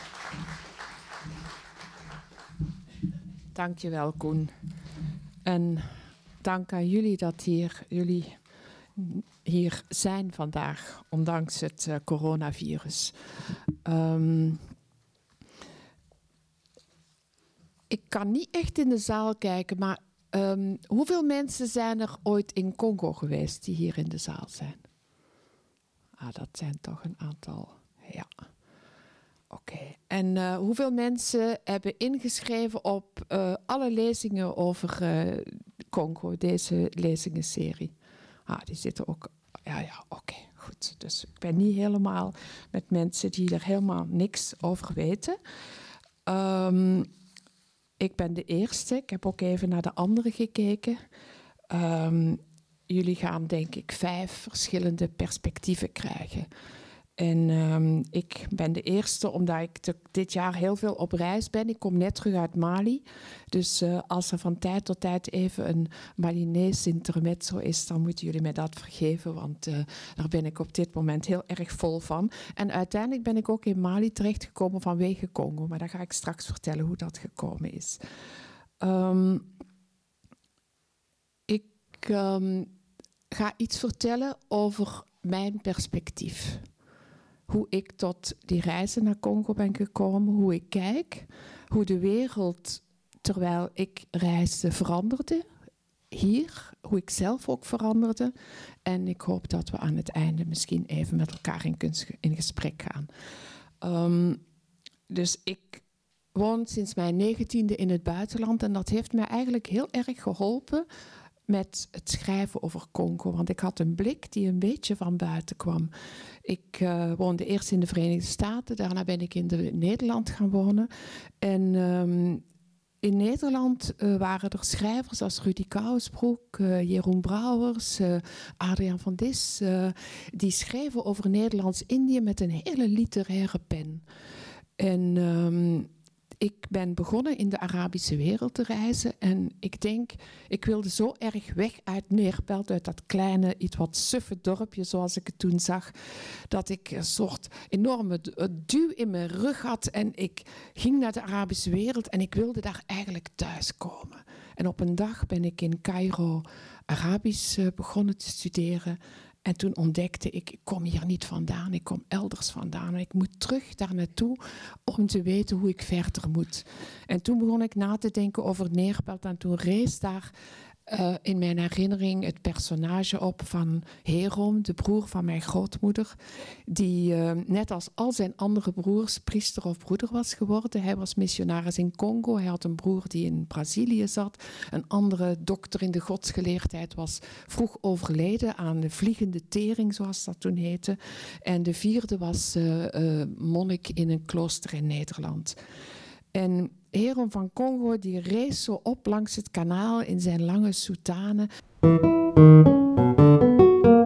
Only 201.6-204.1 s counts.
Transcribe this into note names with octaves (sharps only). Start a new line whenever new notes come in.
E3
E4
D#3
C#4
B2
D3
B3
F#4
A#3